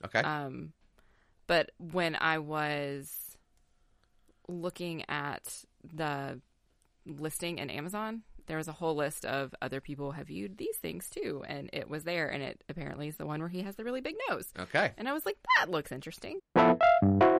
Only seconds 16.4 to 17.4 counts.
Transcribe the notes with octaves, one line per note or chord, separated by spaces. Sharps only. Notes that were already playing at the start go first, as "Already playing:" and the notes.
F3 B3 E4 A4 B4 E5
E5 F5
G2
E4 F#4 C5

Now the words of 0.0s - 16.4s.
Okay. Um, but when I was looking at the listing in Amazon, there was a whole list of other people have viewed these things too, and it was there, and it apparently is the one where he has the really big nose. Okay. And I was like, that looks interesting.